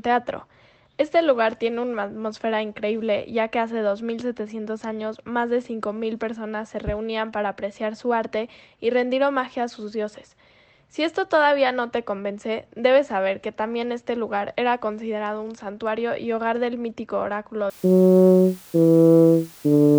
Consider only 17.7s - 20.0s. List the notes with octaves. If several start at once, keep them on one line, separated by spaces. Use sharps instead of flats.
F#3
E3
D3